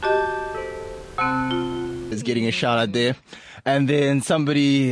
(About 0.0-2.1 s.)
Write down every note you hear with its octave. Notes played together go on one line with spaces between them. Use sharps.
F#4 G4 D#5 A5 D6 G6
A4 C5
C3 C4 F#5 A5 F#6
F4